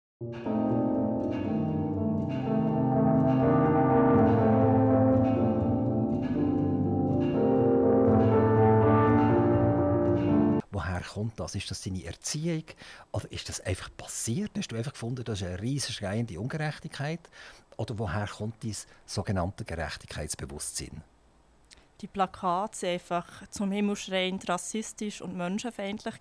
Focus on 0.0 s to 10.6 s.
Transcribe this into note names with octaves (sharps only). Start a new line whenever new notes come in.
A#2
A3 C4 D#4
A#2
A3 C4 D#4
G2
D#3 A3
G2
D#3 A3
C3
D#3 A3
C3
D#3 A3
C3
D#3 A#3 D4
C3
D#3 A#3 D4
A2
A3 C4
A2
A3 C4
A#1
A#2 A3 C4
A#1
A#2 A3 C4
G1
G2 D3 F3 C4
G1
G2 D3 F3 C4
A#2
A3 C4 G4 A#4
A#2
A3 C4 G4 A#4
A2
A3 D4 A4
A2
A3 D4 A4
A#1
A#2 F3
A#1
A#2 F3
G2
D3 A3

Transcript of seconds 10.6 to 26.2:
Woher kommt das? Ist das deine Erziehung oder ist das einfach passiert? Hast du einfach gefunden, das ist eine riesige schreiende Ungerechtigkeit? Oder woher kommt dieses sogenannte Gerechtigkeitsbewusstsein? Die Plakate waren einfach zum Himmelschreiend rassistisch und menschenfeindlich.